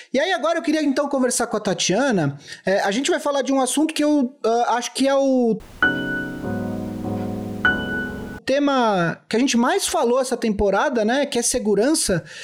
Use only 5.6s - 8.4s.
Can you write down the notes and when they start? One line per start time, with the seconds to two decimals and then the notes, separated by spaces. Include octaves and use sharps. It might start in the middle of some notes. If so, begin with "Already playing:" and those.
5.82 C#3 F#3 B3 D#4 F#6
6.43 G#2 F#3 B3 D#4
7.04 G#2 F#3 B3 G#4
7.65 C#2 C#3 F#3 B3 F#6